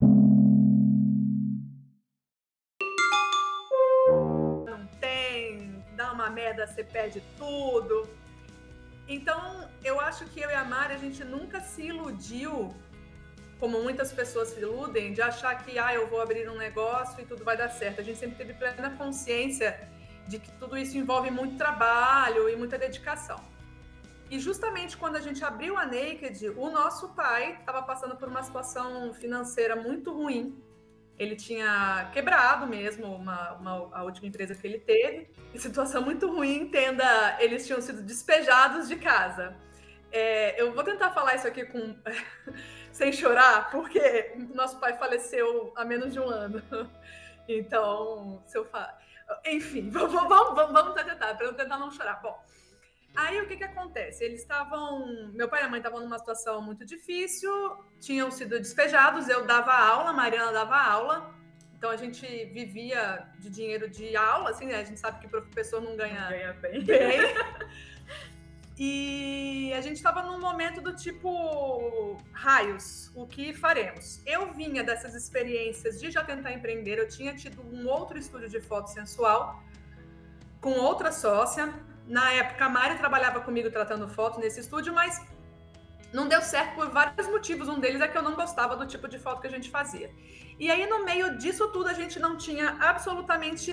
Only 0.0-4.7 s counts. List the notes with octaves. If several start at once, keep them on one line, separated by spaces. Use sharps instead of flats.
C#3 G#3 B3 C4
G4
D6 F6 C7
G#5 D6
D6
C5
D#2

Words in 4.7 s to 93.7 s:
não tem, dá uma merda, você perde tudo. Então, eu acho que eu e a Mari, a gente nunca se iludiu, como muitas pessoas se iludem, de achar que, ah, eu vou abrir um negócio e tudo vai dar certo. A gente sempre teve plena consciência de que tudo isso envolve muito trabalho e muita dedicação. E justamente quando a gente abriu a Naked, o nosso pai estava passando por uma situação financeira muito ruim. Ele tinha quebrado mesmo uma, uma, a última empresa que ele teve. Em situação muito ruim, entenda, eles tinham sido despejados de casa. É, eu vou tentar falar isso aqui com sem chorar, porque nosso pai faleceu há menos de um ano. Então, se eu falar. Enfim, vamos, vamos, vamos tentar, para tentar não chorar. Bom, Aí o que que acontece? Eles estavam. Meu pai e a mãe estavam numa situação muito difícil, tinham sido despejados, eu dava aula, a Mariana dava aula. Então a gente vivia de dinheiro de aula, assim, né? A gente sabe que o professor não ganha, Não ganha bem. bem. E a gente estava num momento do tipo raios, o que faremos? Eu vinha dessas experiências de já tentar empreender, eu tinha tido um outro estúdio de foto sensual com outra sócia, na época, a Mari trabalhava comigo tratando foto nesse estúdio, mas não deu certo por vários motivos. Um deles é que eu não gostava do tipo de foto que a gente fazia. E aí, no meio disso tudo, a gente não tinha absolutamente